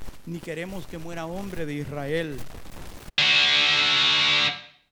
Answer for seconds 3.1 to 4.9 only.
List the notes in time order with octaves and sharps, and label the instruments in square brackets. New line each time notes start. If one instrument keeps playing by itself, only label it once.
[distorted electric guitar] D3 F#4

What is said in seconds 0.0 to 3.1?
ni queremos que muera hombre de Israel